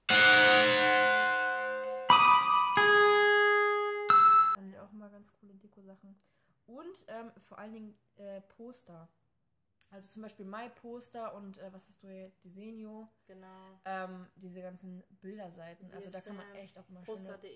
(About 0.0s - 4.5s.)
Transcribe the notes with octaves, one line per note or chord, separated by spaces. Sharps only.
C5 F#5
B5 D6 D#6
G#4
E6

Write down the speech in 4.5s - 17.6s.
Da habe ich auch immer ganz coole Deko-Sachen. Und ähm, vor allen Dingen äh, Poster. Also zum Beispiel My Poster und äh, was ist du hier? Disenio. Genau. Ähm, diese ganzen Bilderseiten. Die also da kann man echt auch mal schöne,